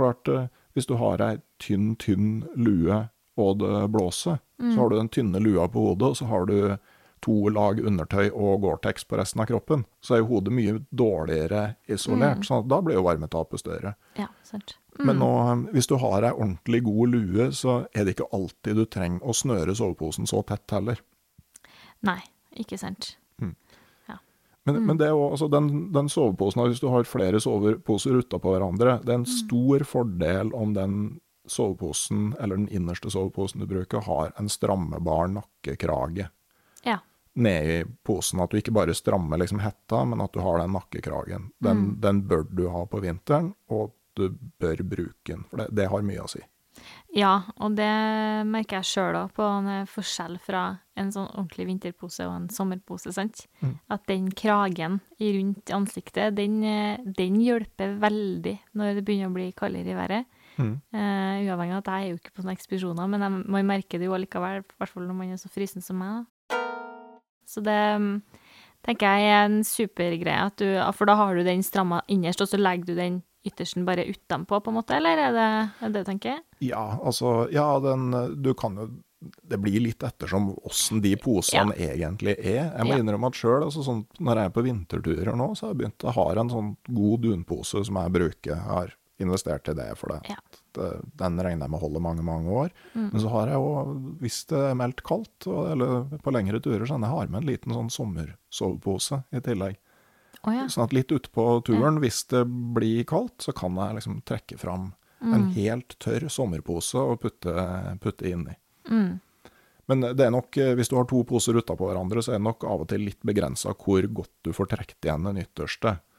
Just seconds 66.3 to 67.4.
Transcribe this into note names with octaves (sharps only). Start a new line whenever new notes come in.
A3 B3 A#4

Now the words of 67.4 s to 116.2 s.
Så det mm, tenker jeg er en supergreie, at du, for da har du den stramma innerst, og så legger du den yttersten bare utenpå, på en måte, eller er det er det du tenker? Ja, altså, ja, den, du kan jo det blir litt ettersom åssen de posene egentlig er. Jeg må Ja. innrømme at sjøl, altså sånn, når jeg er på vinterturer nå, så har jeg begynt å ha en sånn god dunpose som jeg bruker. Jeg har investert i det, for det. Ja. det den regner jeg med holder mange, mange år. Men så har jeg jo, hvis det er meldt kaldt, og, eller på lengre turer, så jeg har med en liten sånn sommersovepose i tillegg. Å ja. Sånn at litt utpå turen, hvis det blir kaldt, så kan jeg liksom trekke fram en helt tørr sommerpose og putte, putte inni. Men det er nok, eh, hvis du har to poser utapå hverandre, så er det nok av og til litt begrensa hvor godt du får trukket igjen den ytterste.